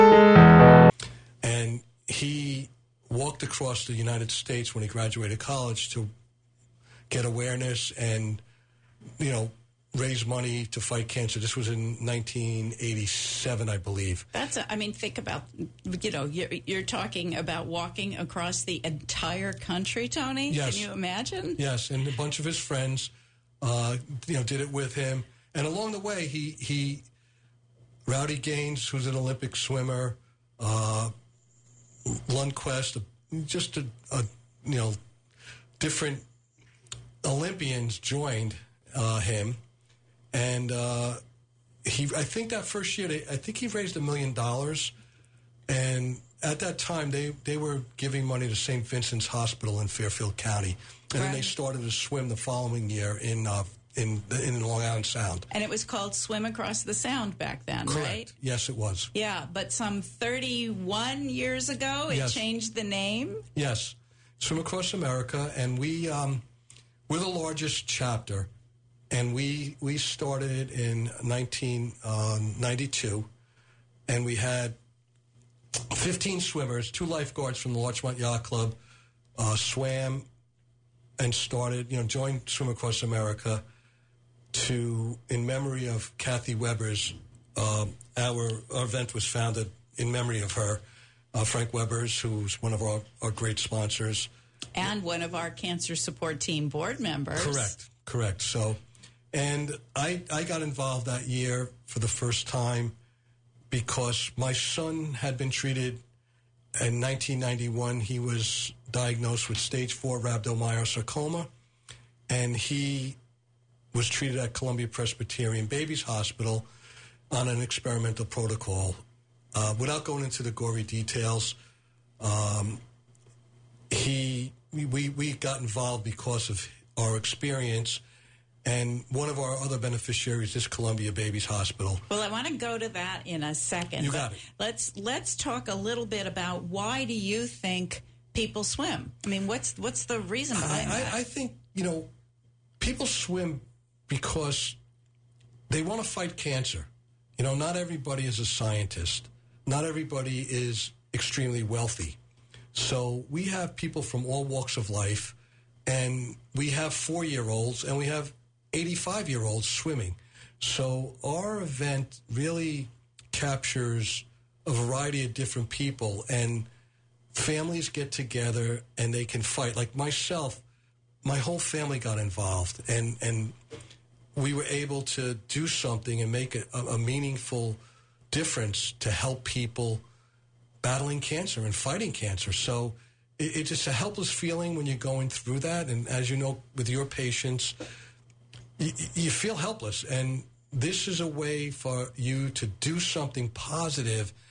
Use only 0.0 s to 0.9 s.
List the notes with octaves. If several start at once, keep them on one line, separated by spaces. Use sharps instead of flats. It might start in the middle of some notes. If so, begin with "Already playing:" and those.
Already playing: G#3 A4
G#3
E2
B2